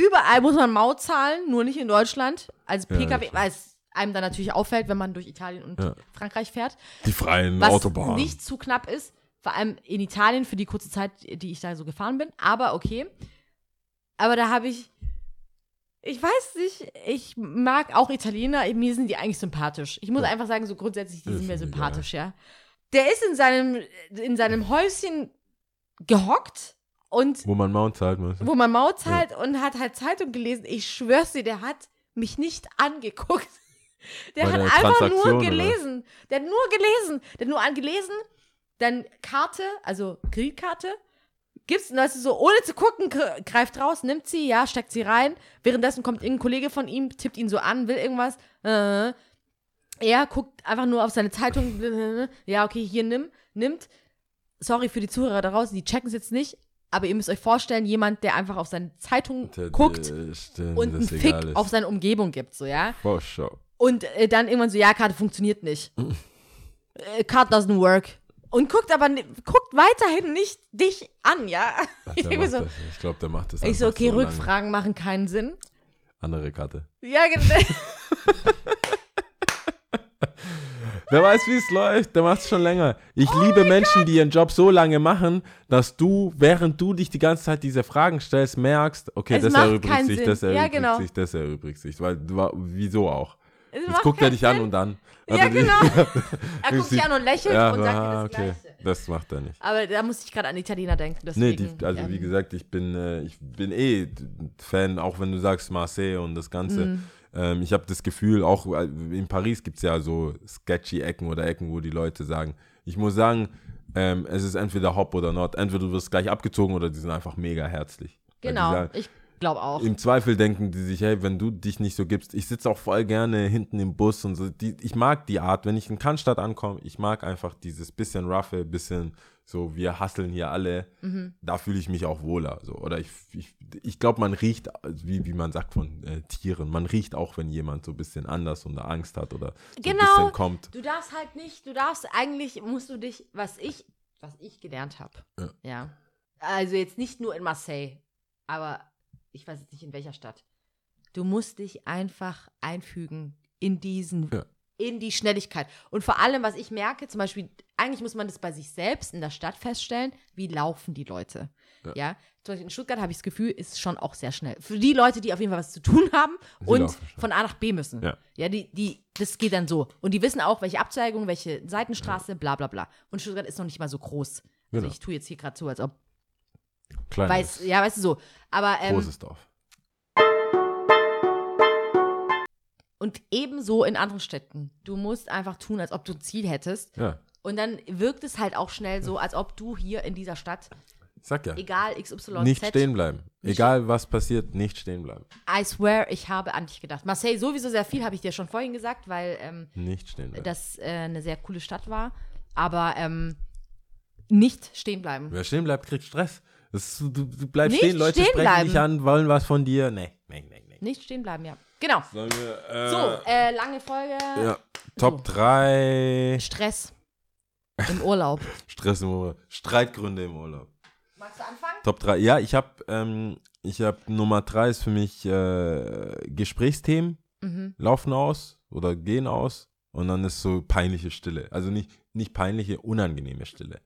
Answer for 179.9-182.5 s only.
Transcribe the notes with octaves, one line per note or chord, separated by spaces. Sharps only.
A4 D#5 A5 C6
F#4
A4 D#5 A5 C6
F#4
A4 D#5 A5 C6
F#4
A5 C6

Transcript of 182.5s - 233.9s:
und ebenso in anderen Städten. Du musst einfach tun, als ob du ein Ziel hättest. Ja, Und dann wirkt es halt auch schnell so, als ob du hier in dieser Stadt, ich sag ja. egal XY, Nicht stehen bleiben. Nicht Egal was passiert, nicht stehen bleiben. I swear, ich habe an dich gedacht. Marseille sowieso sehr viel, habe ich dir schon vorhin gesagt, weil ähm, Nicht stehen bleiben. das äh, eine sehr coole Stadt war. Aber ähm, nicht stehen bleiben. Wer stehen bleibt, kriegt Stress. Das ist, du, du bleibst Nicht stehen, Leute stehen sprechen bleiben. dich an, wollen was von dir. Nee, nee, nee, nee. Nicht stehen bleiben, ja. Genau. Sollen wir, äh, So, äh, lange Folge. ja, Top 3 Stress im Urlaub. Stress im Urlaub. Streitgründe im Urlaub. Magst du anfangen? Top 3. Ja, ich habe ähm, ich hab Nummer 3 ist für mich äh, Gesprächsthemen Mhm. laufen aus oder gehen aus und dann ist so peinliche Stille. Also nicht, nicht peinliche, unangenehme Stille.